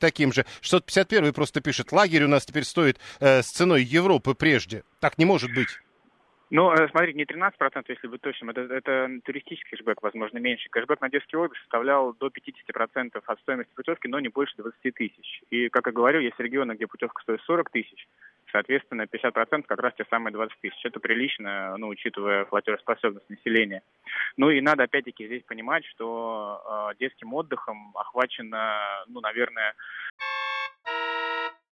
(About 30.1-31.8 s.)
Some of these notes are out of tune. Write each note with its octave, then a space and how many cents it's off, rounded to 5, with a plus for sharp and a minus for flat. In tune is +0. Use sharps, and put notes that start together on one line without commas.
C5 +40 A5 -10 C#6 +0
E4 +0 A#4 +25 A#5 +0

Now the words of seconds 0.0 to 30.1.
таким же. 651 просто пишет, лагерь у нас теперь стоит э, с ценой Европы прежде. Так не может быть. Ну, э, смотрите, не 13%, если быть точным, это, это туристический кэшбэк, возможно, меньше. Кэшбэк на детский отдых составлял до 50% от стоимости путевки, но не больше 20 тысяч. И, как я говорил, есть регионы, где путевка стоит 40 тысяч, соответственно, 50% как раз те самые 20 тысяч. Это прилично, ну, учитывая платежеспособность населения. Ну и надо, опять-таки, здесь понимать, что э, детским отдыхом охвачено, ну, наверное,